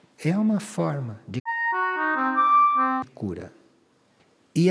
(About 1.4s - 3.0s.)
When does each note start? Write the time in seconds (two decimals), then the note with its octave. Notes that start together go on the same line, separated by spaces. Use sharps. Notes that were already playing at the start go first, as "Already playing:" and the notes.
1.46 A#5
1.73 F#4
1.98 D#4
2.16 C4
2.36 D6
2.77 C4